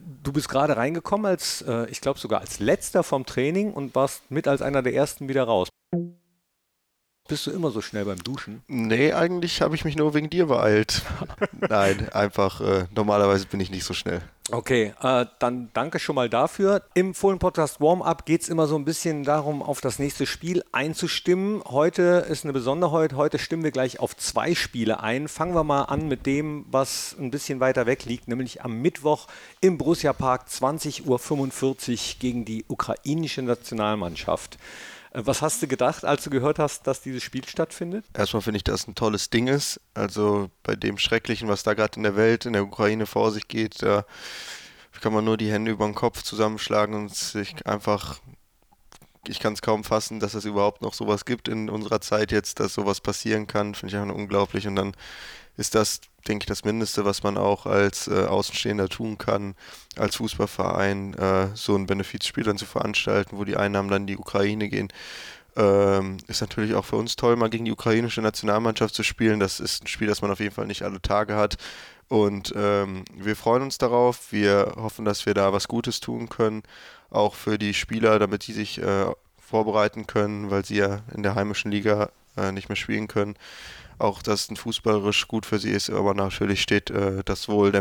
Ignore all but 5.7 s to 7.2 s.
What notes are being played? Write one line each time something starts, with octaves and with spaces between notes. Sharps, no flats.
F3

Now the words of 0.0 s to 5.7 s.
du bist gerade reingekommen als, äh, ich glaube sogar als letzter vom Training und warst mit als einer der ersten wieder raus.